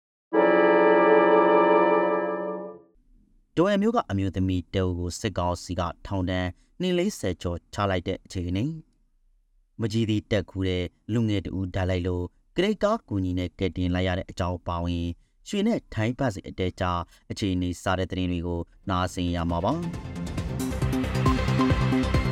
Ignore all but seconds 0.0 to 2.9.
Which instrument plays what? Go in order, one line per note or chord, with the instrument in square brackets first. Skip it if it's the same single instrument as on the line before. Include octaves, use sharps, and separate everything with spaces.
[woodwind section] F2 C#3 F#3 E4 D5